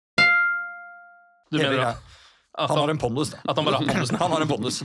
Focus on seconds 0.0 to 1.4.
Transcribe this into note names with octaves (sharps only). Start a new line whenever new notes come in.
F5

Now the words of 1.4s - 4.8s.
Mener. At han har en pondus. da. at han bare har pondusen. Han har en pondus.